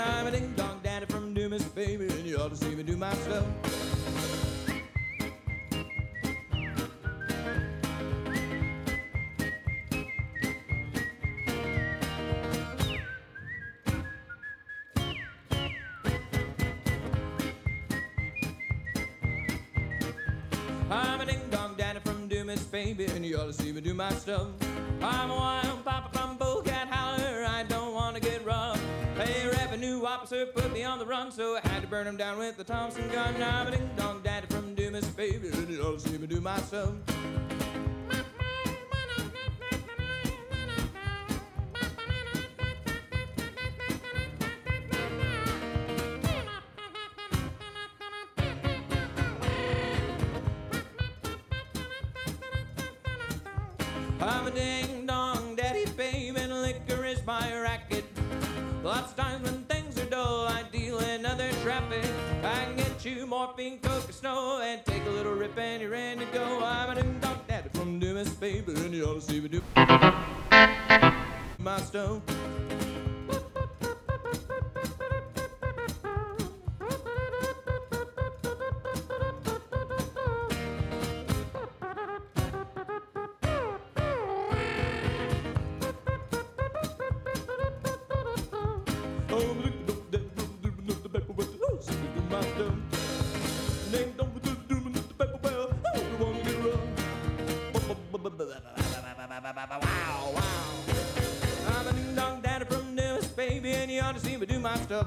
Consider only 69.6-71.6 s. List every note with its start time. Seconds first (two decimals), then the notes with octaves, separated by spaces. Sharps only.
69.77 C3 E3
69.89 C3 E3
70.02 D#3 F#3
70.52 A3 C4
70.90 A3 C4
71.02 C3 E3